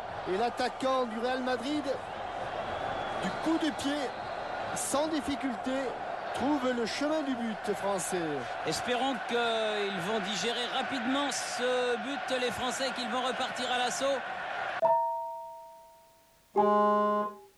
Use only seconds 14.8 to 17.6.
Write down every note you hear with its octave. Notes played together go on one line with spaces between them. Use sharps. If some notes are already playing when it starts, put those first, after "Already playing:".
E5 A#5
G#3 G4 G#5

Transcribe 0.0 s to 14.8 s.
et l'attaquant du Real Madrid du coup de pied sans difficulté trouve le chemin du but français. Espérons qu'ils vont digérer rapidement ce but, les Français, qu'ils vont repartir à l'assaut.